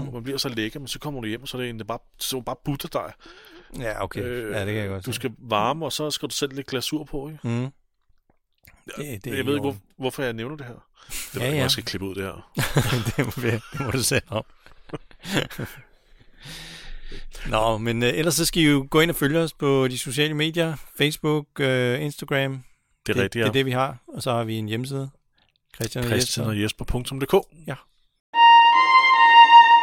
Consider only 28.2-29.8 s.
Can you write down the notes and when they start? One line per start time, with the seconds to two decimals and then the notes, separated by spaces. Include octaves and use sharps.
28.35 A#5
28.75 C6
29.16 A#5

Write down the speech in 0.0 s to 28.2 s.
Mm. Man bliver så lækker, men så kommer du hjem, og så er det egentlig bare, så det bare butterdej. Ja, okay. Øh, ja, det kan jeg godt Du skal varme, og så skal du sætte lidt glasur på, ikke? Mm. Det, det jeg ved ikke, hvor, hvorfor jeg nævner det her. Det Ja, ja, jeg skal klippe ud det her. det, må, det må du selv om. Nå, men øh, ellers så skal I jo gå ind og følge os på de sociale medier. Facebook, øh, Instagram. Det er rigtigt, det, ja. det er det, vi har. Og så har vi en hjemmeside. Christian og Christian Jesper. og Jesper.dk, Ja.